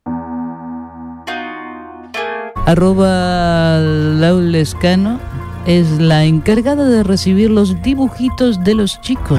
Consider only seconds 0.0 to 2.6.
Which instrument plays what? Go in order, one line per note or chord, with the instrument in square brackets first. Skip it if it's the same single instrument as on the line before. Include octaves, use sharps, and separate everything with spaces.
[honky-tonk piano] E2
[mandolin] D#4 F4 F#4
A3 A#3 G#4